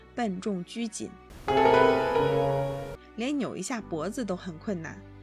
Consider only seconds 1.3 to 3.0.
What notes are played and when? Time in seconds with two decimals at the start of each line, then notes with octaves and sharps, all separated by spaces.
1.48 C3 G#4
1.57 A4
1.65 A#4
1.74 B4
2.15 C#3 A#4